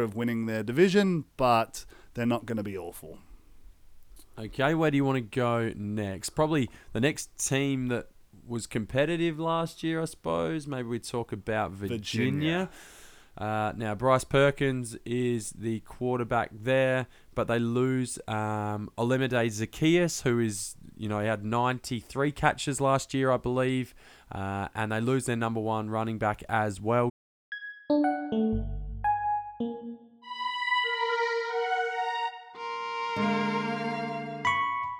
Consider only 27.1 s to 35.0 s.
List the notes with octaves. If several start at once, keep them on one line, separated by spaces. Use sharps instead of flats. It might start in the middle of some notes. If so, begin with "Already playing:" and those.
G#6
D4
F#5
A3
G1
G#5
A#3
B5
A#4
F#5
A#5
A#4 C6
D3 G#3 A#3 F5
B5 C#6